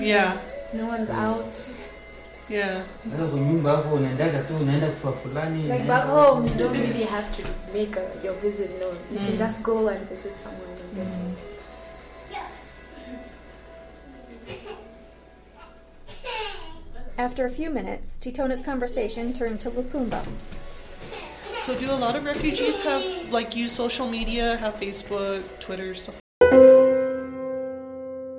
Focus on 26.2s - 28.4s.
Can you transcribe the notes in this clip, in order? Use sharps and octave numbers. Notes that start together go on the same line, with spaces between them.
B4
C4 C5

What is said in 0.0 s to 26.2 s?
Yeah. No one's out. Yeah. Sasa kwa hapo unaendaga tu unaenda kwa fulani. Like back home you don't really have to make a, your visit known. You mm. can just go and visit someone and get mm. After a few minutes, Tetona's conversation turned to Lupumba. So do a lot of refugees have like use social media, have Facebook, Twitter, stuff